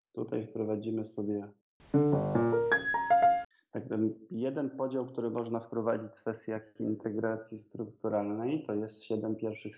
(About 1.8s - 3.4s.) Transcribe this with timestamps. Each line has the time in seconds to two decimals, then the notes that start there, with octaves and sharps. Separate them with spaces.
1.94 D3
2.12 G1
2.35 A#2
2.52 A#4
2.72 G#6
2.94 A#5
3.10 F5
3.22 F5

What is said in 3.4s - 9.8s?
tak, ten jeden podział, który można wprowadzić w sesjach integracji strukturalnej, to jest 7 pierwszych